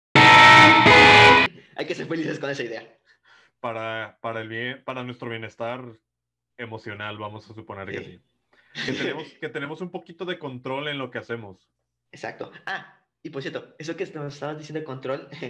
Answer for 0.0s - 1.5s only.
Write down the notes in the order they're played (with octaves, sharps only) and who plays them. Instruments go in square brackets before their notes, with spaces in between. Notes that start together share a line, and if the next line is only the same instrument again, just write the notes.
[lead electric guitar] D#4 A4
G#4 B4